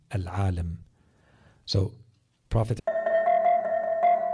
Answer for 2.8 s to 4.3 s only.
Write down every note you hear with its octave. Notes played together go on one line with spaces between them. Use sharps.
E5
E5
F5
F5
E5
E5
F5